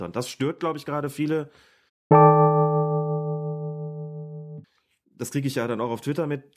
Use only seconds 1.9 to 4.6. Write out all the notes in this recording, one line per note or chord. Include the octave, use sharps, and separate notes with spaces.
D#3 A4 D5 G5 A5 D6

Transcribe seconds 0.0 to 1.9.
Und das stört, glaube ich, gerade viele.